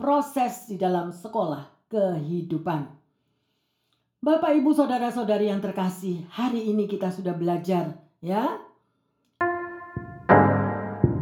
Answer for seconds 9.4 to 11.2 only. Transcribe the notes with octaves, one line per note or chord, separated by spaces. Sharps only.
F4
G#2 D3 G3 G#3 A#3 C4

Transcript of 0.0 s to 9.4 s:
proses di dalam sekolah kehidupan. Bapak, Ibu, saudara-saudari yang terkasih, hari ini kita sudah belajar, ya,